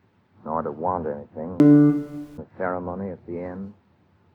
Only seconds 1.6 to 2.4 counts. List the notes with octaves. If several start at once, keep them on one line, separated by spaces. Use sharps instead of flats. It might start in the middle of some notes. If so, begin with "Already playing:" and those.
Already playing: D3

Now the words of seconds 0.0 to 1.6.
nor to want anything.